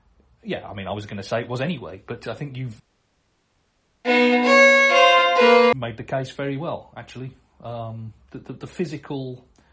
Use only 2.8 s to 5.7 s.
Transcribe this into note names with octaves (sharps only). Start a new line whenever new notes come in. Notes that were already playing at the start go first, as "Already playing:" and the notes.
B3 D#4
C#5
F4 C5
A#3 B4